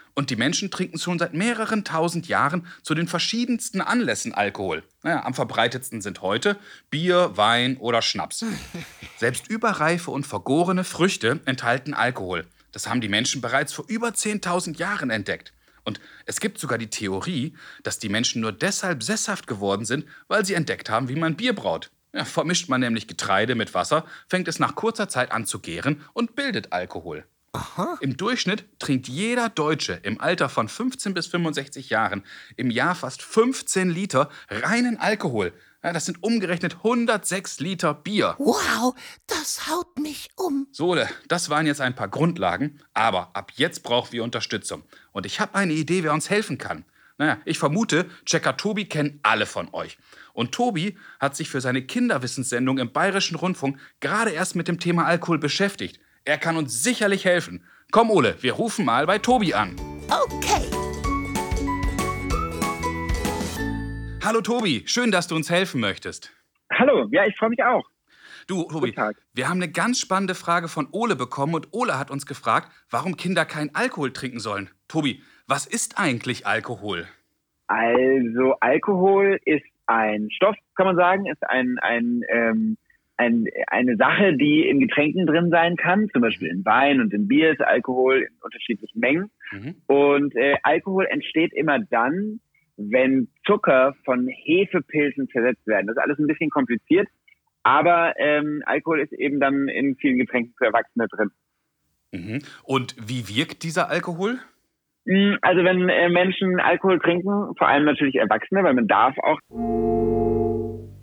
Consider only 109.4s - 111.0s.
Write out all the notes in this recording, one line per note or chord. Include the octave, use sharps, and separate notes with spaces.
G1 A#3 F4 G#4 A4